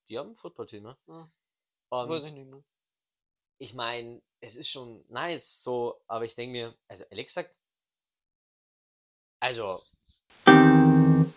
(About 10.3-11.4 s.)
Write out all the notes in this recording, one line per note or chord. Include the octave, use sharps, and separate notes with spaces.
E2 D#3 C4 G4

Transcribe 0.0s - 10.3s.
Die haben ein Footballteam, ne? Ah. Und Weiß ich nicht mehr. ich meine, es ist schon nice, so, aber ich denke mir, also ehrlich gesagt, also